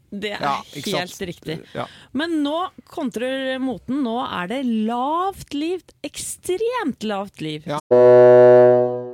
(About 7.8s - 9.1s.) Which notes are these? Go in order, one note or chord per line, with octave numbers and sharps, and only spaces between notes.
B2